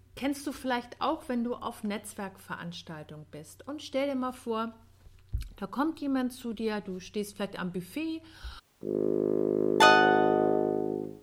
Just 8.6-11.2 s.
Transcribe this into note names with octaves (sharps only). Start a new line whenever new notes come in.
G#1
D#5 F#5 A5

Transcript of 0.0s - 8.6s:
kennst du vielleicht auch, wenn du auf Netzwerkveranstaltung bist. Und stell dir mal vor, da kommt jemand zu dir, du stehst vielleicht am Buffet